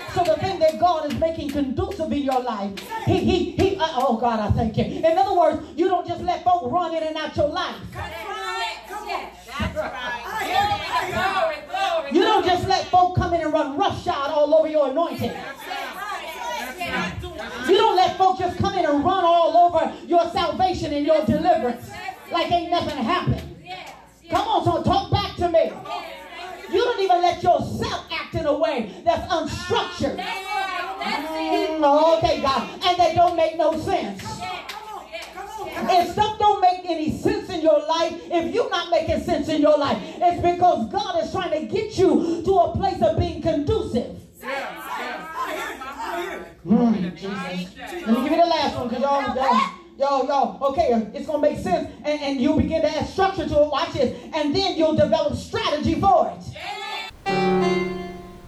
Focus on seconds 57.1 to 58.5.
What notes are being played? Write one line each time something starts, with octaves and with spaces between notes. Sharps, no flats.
D3 F#3 G4
F4